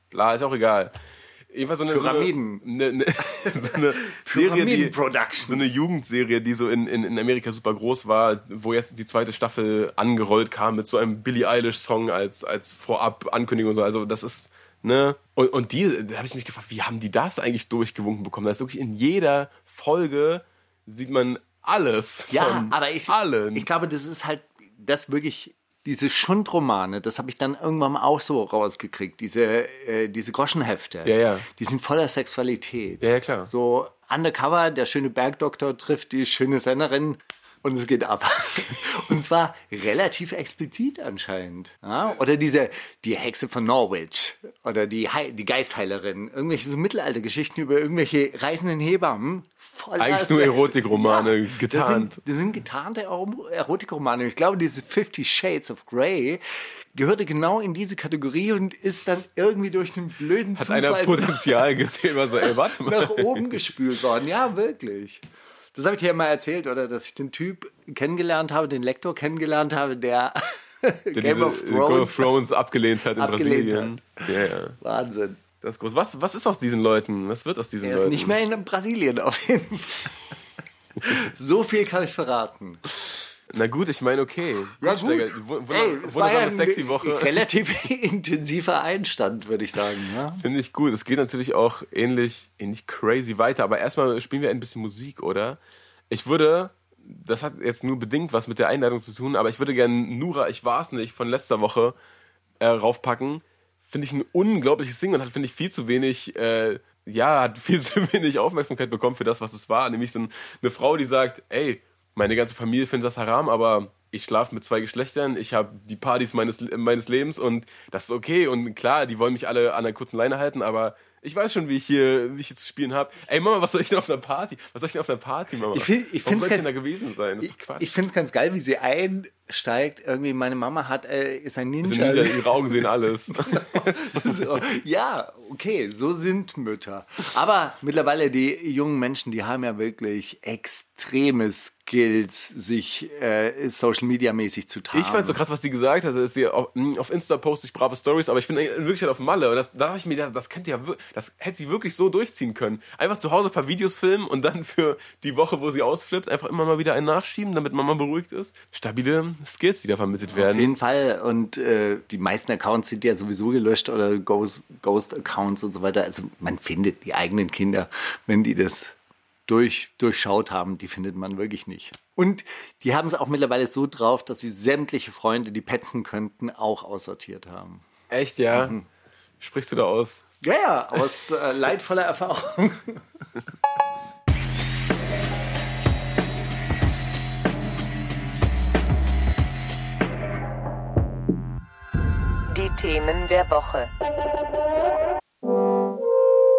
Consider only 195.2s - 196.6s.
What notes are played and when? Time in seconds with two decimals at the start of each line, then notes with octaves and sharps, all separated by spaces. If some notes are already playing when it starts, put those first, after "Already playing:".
195.43 G3 A3 B3
195.98 A#4 C5